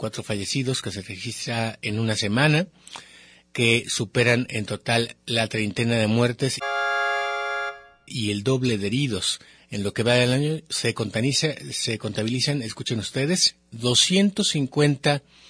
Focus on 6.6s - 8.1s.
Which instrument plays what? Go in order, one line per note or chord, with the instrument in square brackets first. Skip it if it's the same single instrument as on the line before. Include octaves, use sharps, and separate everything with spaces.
[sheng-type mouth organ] G#4 C#5 F5 D6 F6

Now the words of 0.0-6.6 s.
cuatro fallecidos que se registra en una semana, que superan en total la treintena de muertes